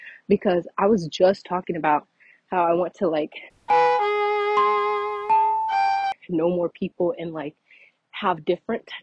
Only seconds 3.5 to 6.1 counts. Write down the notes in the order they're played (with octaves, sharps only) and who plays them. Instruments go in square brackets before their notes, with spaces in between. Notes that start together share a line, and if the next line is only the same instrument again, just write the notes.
[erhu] B4 [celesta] G#5
[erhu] G#4
[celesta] C6
A5
[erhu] G5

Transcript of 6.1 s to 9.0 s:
know more people and like have different